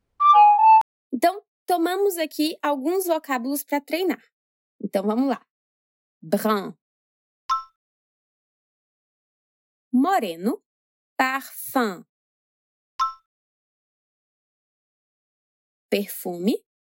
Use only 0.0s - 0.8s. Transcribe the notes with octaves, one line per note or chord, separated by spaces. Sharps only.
D6
G#5
A5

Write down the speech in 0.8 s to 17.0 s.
Então, tomamos aqui alguns vocábulos para treinar. Então, vamos lá. Brun, moreno, parfum. Perfume,